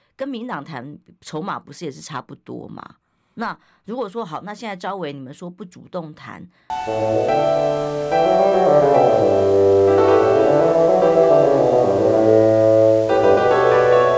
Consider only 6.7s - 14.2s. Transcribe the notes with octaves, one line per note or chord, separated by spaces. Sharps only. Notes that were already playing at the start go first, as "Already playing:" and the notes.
Already playing: F#5 A5
A2
A2
B2
D3 E5 G5
E3 E5 G5
F#3
G3
F#3
D3
C#3
B2 E5 G5
A2
G2
E4 G4
F#4 A4
G4 B4
A2
C#3
D3
E3
E3
F#3
E3 E4 G4
E3
D3
C#3
B2
B2
G2
A2
A2
A2 G4 B4
G2 G4 B4
B2 G4 B4
A4 C#5
B4 D5
C#5 E5